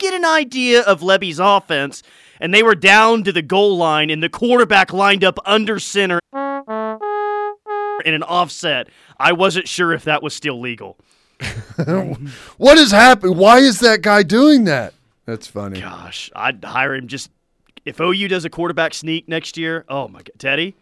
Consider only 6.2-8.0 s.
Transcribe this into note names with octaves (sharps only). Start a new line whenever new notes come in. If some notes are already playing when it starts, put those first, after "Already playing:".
C#4
A3
G#4
G#4